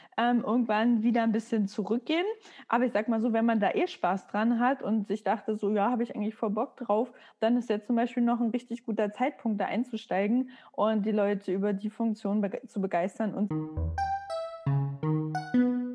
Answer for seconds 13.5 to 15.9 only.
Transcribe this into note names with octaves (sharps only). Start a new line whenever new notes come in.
D#3
E2
G5
E5
C#3
D#3
F#5
B3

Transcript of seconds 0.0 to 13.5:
ähm, irgendwann wieder ein bisschen zurückgehen. Aber ich sag mal so, wenn man da eh Spaß dran hat und sich dachte, so ja, habe ich eigentlich voll Bock drauf, dann ist jetzt zum Beispiel noch ein richtig guter Zeitpunkt, da einzusteigen und die Leute über die Funktion be zu begeistern und